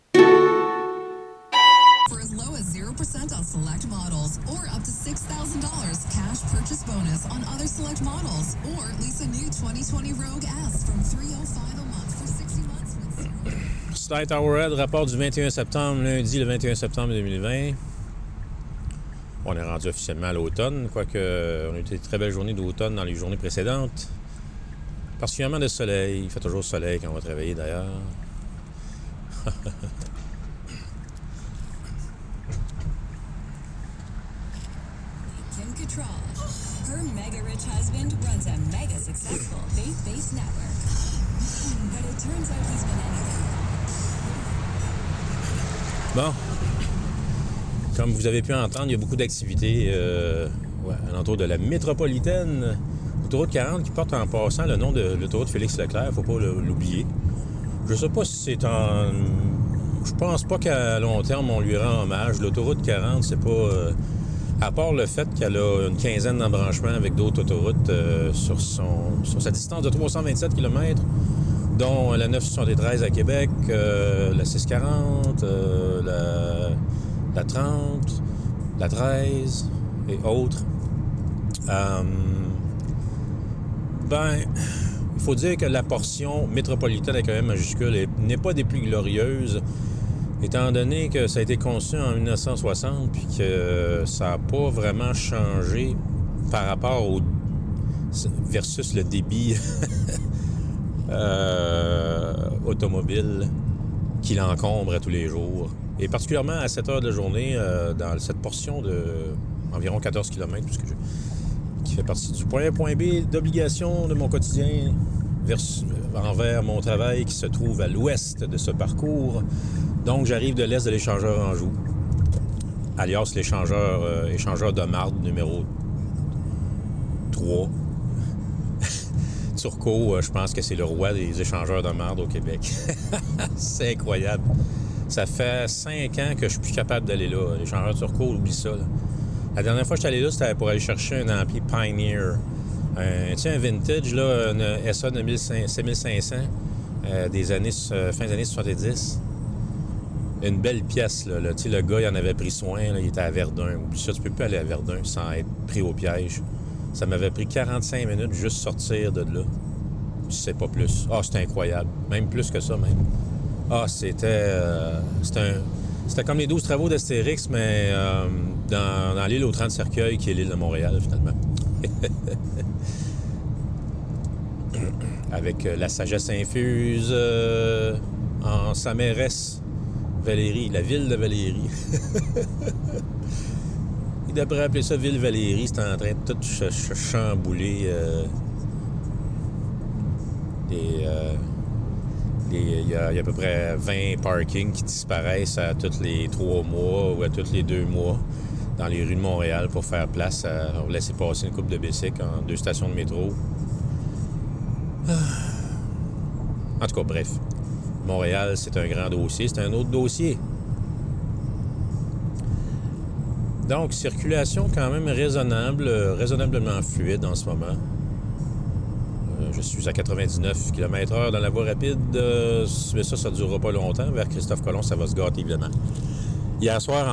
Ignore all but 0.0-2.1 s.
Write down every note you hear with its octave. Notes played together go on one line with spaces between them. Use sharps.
F#4 A4
B5